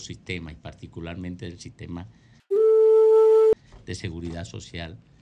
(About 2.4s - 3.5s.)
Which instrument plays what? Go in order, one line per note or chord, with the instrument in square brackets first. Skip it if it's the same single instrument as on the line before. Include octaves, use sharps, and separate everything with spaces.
[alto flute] G4
A4